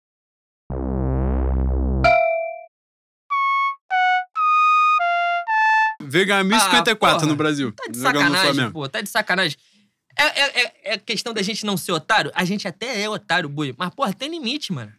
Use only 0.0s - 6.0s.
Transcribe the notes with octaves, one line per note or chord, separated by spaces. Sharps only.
C2
E5 F5 D7
C#6
F#5
D#6
F5
A5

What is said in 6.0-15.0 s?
veio ganhar 1.054 Ah, porra. no Brasil. Tá de sacanagem, pô. Tá de sacanagem. É, é, é, é questão da gente não ser otário? A gente até é otário, boi. Mas, porra, tem limite, mano.